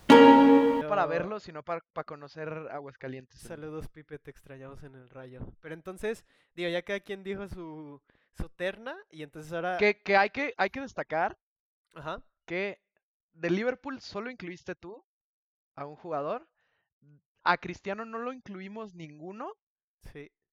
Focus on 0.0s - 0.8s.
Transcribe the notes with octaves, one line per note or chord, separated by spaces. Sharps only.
C#4 A#4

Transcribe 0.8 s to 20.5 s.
No para verlo, sino para, para conocer Aguascalientes. Saludos, Pipe, te extrañamos en el rayo. Pero entonces, digo, ya cada quien dijo su, su terna, y entonces ahora... Que, que hay que hay que destacar Ajá. que de Liverpool solo incluiste tú a un jugador. A Cristiano no lo incluimos ninguno. Sí.